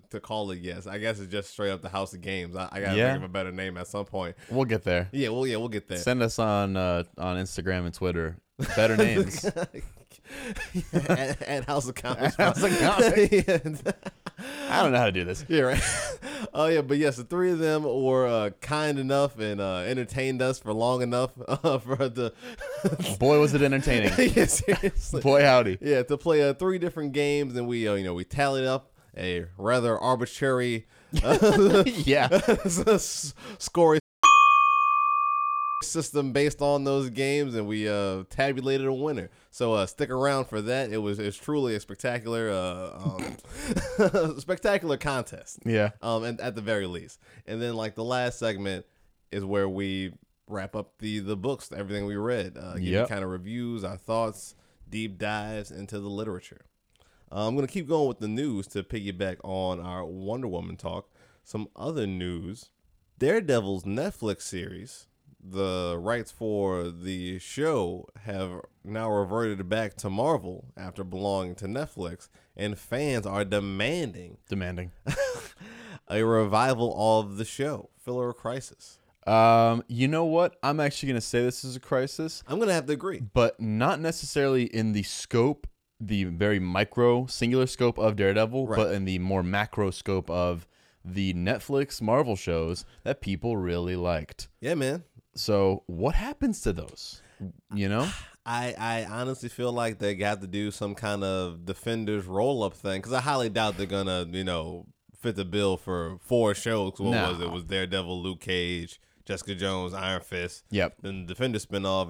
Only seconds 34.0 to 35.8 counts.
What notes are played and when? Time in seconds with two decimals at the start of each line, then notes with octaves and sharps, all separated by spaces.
34.23 C#6 D6 D#7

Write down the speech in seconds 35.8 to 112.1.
system based on those games, and we uh, tabulated a winner. So uh, stick around for that. It was it's truly a spectacular, uh, um, spectacular contest. Yeah. Um, and at the very least, and then like the last segment is where we wrap up the the books, everything we read, uh, give Yep. kind of reviews, our thoughts, deep dives into the literature. Uh, I'm gonna keep going with the news to piggyback on our Wonder Woman talk. Some other news: Daredevil's Netflix series. The rights for the show have now reverted back to Marvel after belonging to Netflix, and fans are demanding Demanding. a revival of the show, Filler Crisis. Um, you know what? I'm actually gonna say this is a crisis, I'm gonna have to agree. but not necessarily in the scope, the very micro singular scope of Daredevil, Right. but in the more macro scope of the Netflix Marvel shows that people really liked. Yeah, man. So what happens to those? You know? I, I honestly feel like they got to do some kind of defenders roll up thing because I highly doubt they're gonna you know fit the bill for four shows. What No. was it? It was Daredevil, Luke Cage, Jessica Jones, Iron Fist. Yep. Then the Defender spinoff,